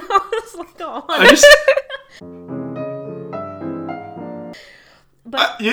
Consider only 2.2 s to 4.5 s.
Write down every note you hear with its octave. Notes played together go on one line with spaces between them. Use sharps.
F2
C3 E3 G#3 C#4
C#3 D#5
F3 A3
G2 E5
E3 G#3 C4 E4
G#2 F5
F3 A#3 D4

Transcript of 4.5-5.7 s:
But- Uh, you,